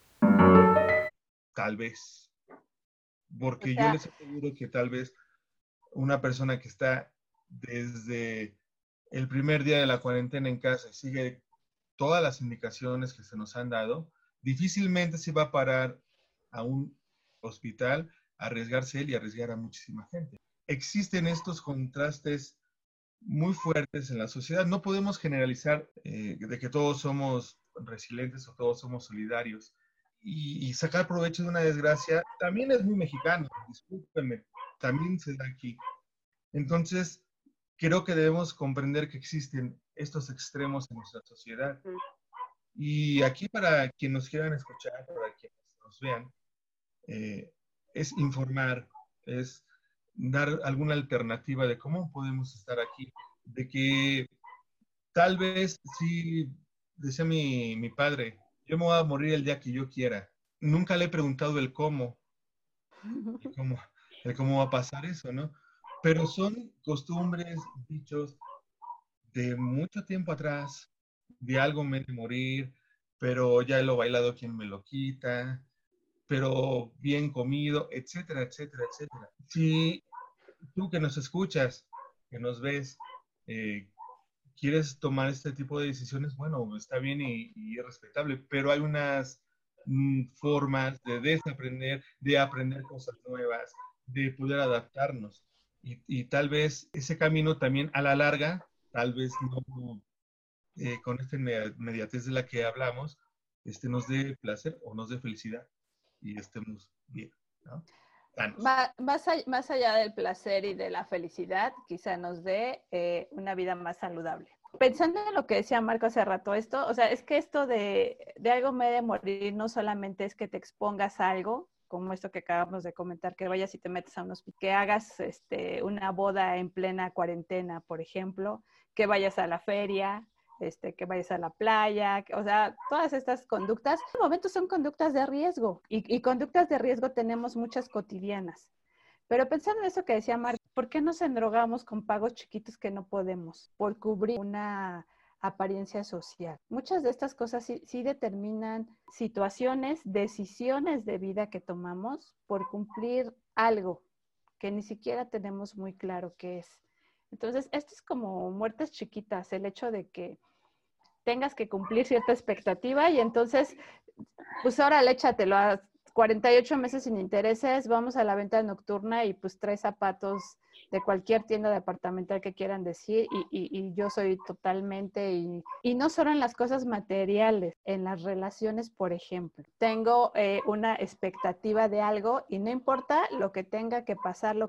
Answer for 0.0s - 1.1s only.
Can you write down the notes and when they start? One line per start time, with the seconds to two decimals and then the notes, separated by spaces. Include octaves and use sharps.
0.22 G2
0.39 F#2
0.55 A4
0.76 D#5
0.89 B6